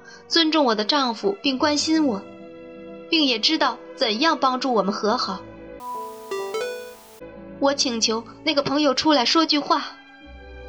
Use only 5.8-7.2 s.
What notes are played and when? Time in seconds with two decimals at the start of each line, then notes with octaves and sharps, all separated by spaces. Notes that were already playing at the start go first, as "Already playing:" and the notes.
Already playing: B3
5.94 A3
6.31 G4
6.38 G3
6.54 A4
6.61 A3 B4